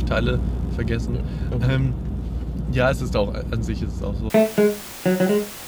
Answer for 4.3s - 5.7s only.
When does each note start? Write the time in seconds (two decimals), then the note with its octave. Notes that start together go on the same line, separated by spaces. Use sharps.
4.34 A3
4.58 G#3
5.06 F#3
5.20 F#3
5.29 G#3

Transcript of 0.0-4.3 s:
ich, Teile vergessen. Okay. Ähm, ja, es ist auch, an sich ist es auch so.